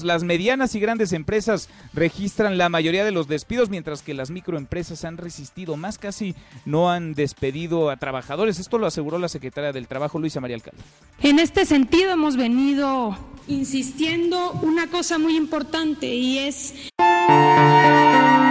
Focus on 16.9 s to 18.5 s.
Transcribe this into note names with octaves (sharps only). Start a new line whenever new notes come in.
F4 A5
D3 A#5
D3
D4
C4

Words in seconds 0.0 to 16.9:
Las medianas y grandes empresas registran la mayoría de los despidos, mientras que las microempresas han resistido más, casi no han despedido a trabajadores. Esto lo aseguró la secretaria del Trabajo Luisa María Alcalde. En este sentido hemos venido insistiendo una cosa muy importante y es